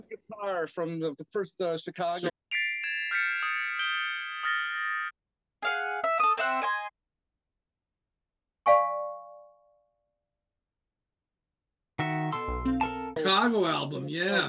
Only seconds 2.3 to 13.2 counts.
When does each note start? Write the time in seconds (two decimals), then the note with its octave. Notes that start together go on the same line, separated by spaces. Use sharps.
2.51 A6 B6 C7 D7 F7
2.83 G#6 E7
3.11 F6 G6 A6 B6 C#7
3.43 D#6
3.79 G6 D7 G7
4.43 D#6 F6 A6 A#6 G7
5.62 G#4 F5 F#5
6.04 E5
6.20 A4 D#6
6.37 C4 C5 E5 F#5
6.62 D#5 G#5 C6
8.66 D5 F5 G#5 C#6
11.99 D#3 F#4 E5
12.32 B2 A4 A5 C6 E6
12.48 B1
12.65 C4 F5
12.81 A4 A#4 A5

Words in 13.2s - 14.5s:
Chicago album. Yeah.